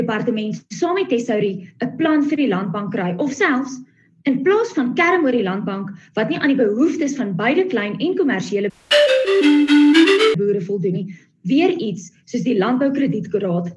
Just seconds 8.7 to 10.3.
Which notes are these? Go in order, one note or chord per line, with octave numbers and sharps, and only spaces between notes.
D5
C5
G4
D4
D4
E4
G4
A4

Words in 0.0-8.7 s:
departement saam met Tesourie 'n plan vir die landbank kry of selfs in plaas van kerm oor die landbank wat nie aan die behoeftes van beide klein en kommersiële